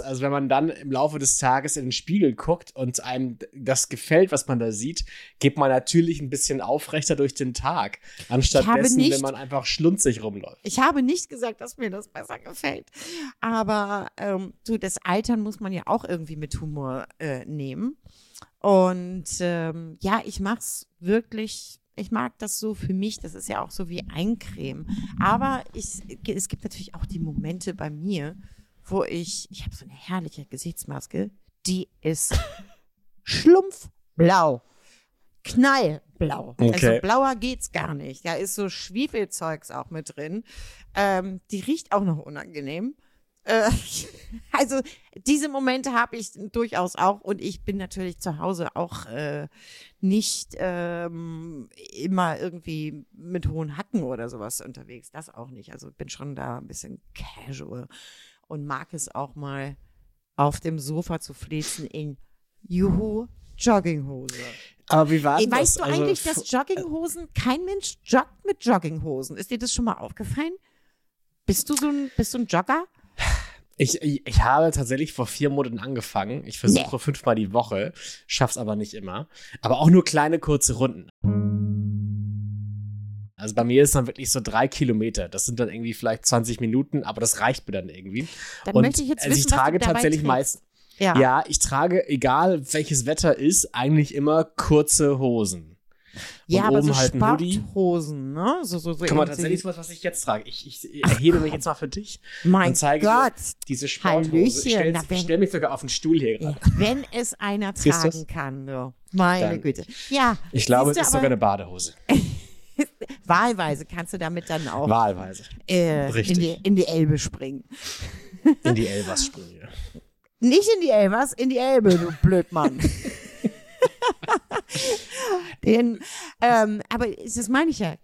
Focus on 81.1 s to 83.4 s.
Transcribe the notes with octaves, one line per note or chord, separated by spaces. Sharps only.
G#2 G3 G#3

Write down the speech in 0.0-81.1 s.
Also wenn man dann im Laufe des Tages in den Spiegel guckt und einem das gefällt, was man da sieht, geht man natürlich ein bisschen aufrechter durch den Tag. Anstatt dessen, nicht- wenn man einfach schlunzig rumläuft. Ich habe nicht gesagt, dass mir das besser gefällt. Aber ähm, du, das Altern muss man ja auch irgendwie mit Humor äh, nehmen. Und ähm, ja, ich mach's wirklich. Ich mag das so für mich. Das ist ja auch so wie Eincreme. Aber ich, es gibt natürlich auch die Momente bei mir, wo ich, ich habe so eine herrliche Gesichtsmaske, die ist schlumpfblau. Knallblau. Okay. Also blauer geht's gar nicht. Da ist so Schwefelzeugs auch mit drin. Ähm, die riecht auch noch unangenehm. Äh, also diese Momente habe ich durchaus auch und ich bin natürlich zu Hause auch äh, nicht ähm, immer irgendwie mit hohen Hacken oder sowas unterwegs. Das auch nicht. Also bin schon da ein bisschen casual und mag es auch mal auf dem Sofa zu flitzen in Juhu Jogginghose. Aber wie war Ey, denn weißt das? du Also, eigentlich, dass Jogginghosen, kein Mensch joggt mit Jogginghosen? Ist dir das schon mal aufgefallen? Bist du so ein, bist du ein Jogger? Ich, ich, ich habe tatsächlich vor vier Monaten angefangen. Ich versuche fünfmal die Woche, schaff's aber nicht immer. Aber auch nur kleine, kurze Runden.